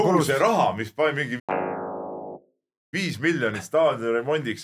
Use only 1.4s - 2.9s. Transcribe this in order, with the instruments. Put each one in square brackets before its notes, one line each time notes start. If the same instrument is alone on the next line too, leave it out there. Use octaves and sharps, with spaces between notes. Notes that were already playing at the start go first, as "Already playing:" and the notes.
[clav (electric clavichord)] G#1 F#2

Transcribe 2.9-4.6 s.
viis miljonit staadioni remondiks